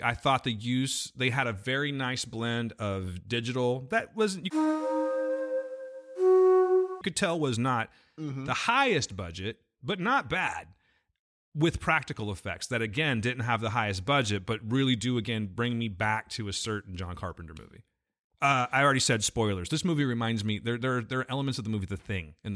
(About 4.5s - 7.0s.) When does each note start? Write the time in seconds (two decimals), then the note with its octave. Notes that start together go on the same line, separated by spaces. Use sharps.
4.51 D#4
4.81 C5
6.17 F#4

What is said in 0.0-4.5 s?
I thought the use they had a very nice blend of digital that wasn't you